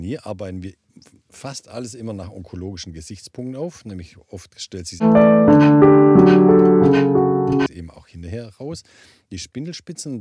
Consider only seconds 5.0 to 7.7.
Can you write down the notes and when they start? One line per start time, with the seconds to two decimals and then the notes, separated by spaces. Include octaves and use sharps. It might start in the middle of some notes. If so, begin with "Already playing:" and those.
Already playing: E3 A3
5.15 D5
5.48 D3
5.82 G4
6.15 F#3
6.48 A4
6.81 C#3
7.15 F#4
7.48 C#3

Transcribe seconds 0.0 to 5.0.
nie, arbeiten wir fast alles immer nach onkologischen Gesichtspunkten auf, nämlich oft stellt sich